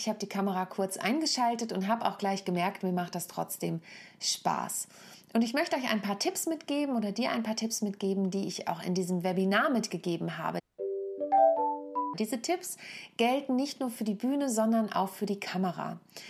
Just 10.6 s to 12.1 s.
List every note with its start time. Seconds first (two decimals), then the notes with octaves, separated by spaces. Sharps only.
10.79 G4 B4 D5
11.18 D4 B4 D5
11.32 G5
11.37 E5
11.57 D4 B4 D5 A5
11.95 D4 B4 B5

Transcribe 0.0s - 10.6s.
Ich habe die Kamera kurz eingeschaltet und habe auch gleich gemerkt, mir macht das trotzdem Spaß. Und ich möchte euch ein paar Tipps mitgeben oder dir ein paar Tipps mitgeben, die ich auch in diesem Webinar mitgegeben habe.